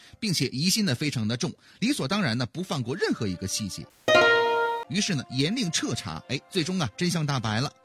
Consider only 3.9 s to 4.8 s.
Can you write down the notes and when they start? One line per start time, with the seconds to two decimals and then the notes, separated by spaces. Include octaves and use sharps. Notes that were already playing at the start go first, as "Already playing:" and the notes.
4.08 D#5
4.15 F4
4.21 A#4